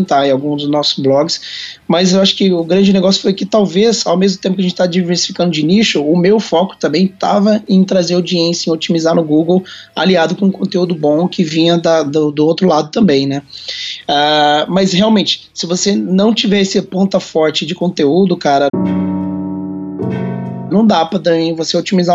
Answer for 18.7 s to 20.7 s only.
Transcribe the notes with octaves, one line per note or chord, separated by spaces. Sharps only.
F#2 D3 F#3
C3 F#3 A#3 F#4 A4